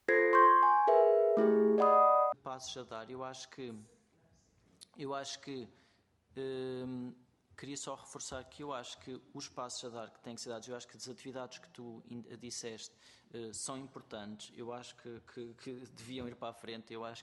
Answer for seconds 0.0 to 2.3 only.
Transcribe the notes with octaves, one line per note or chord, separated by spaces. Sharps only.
F4 A4 C5 G#6 A#6 C7
C6 C#6 G6
G#5
G#4 A#4 B4 E5
A3 E4 G4 G#4
D5 D#5 F#5 B5 D#6